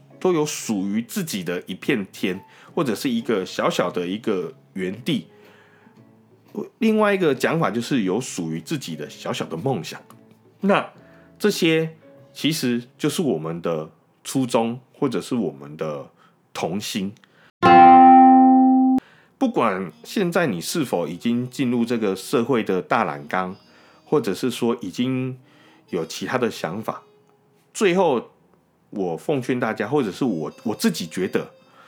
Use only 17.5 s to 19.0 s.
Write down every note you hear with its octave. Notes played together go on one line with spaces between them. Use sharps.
C4 F4